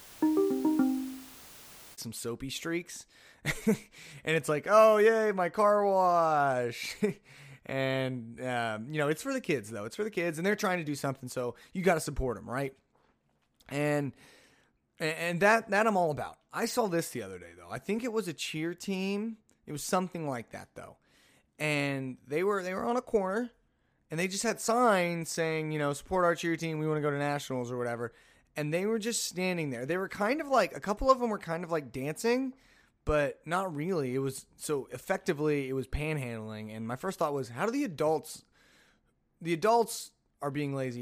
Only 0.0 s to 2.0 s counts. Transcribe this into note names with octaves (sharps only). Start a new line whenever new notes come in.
D#4
G4
C4
D#4
C4